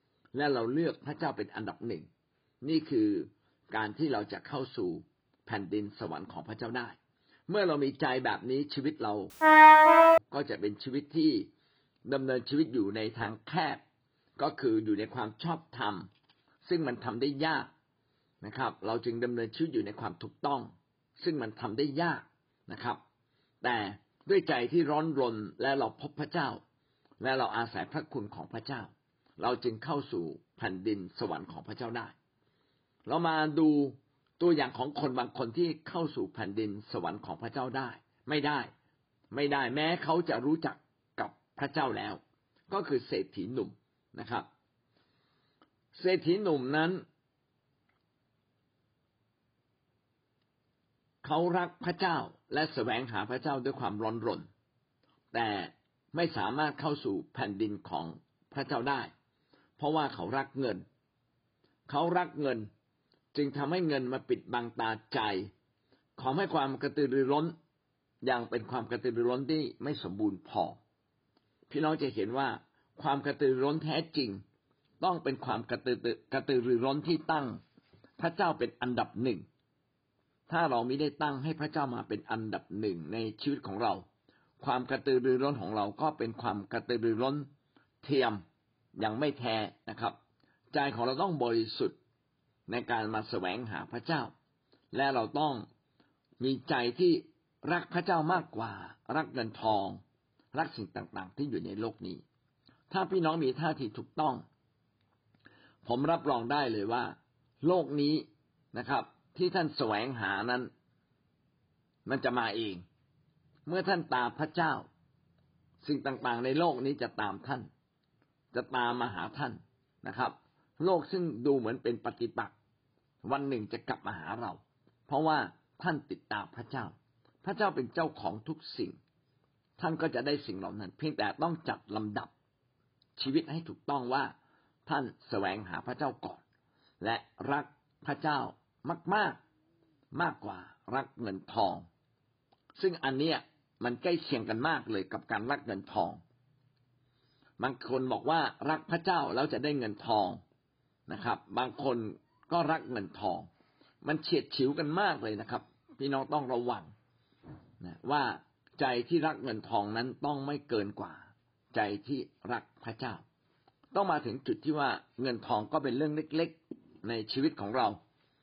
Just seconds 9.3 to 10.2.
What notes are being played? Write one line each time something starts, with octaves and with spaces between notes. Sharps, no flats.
D#4
E4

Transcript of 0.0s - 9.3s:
และเราเลือกพระเจ้าเป็นอันดับหนึ่งนี่คือการที่เราจะเข้าสู่แผ่นดินสวรรค์ของพระเจ้าได้เมื่อเรามีใจแบบนี้ชีวิตเรา